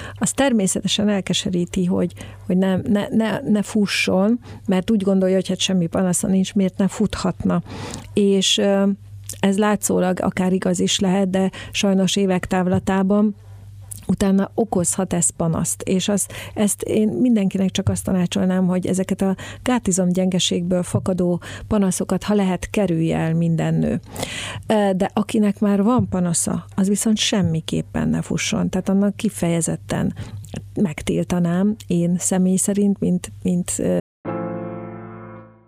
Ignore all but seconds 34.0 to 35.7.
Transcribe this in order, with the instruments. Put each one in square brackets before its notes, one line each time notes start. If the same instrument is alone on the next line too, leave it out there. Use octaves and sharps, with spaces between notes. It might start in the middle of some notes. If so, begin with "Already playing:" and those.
[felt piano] A1 A2 F3 C5 G#5 E6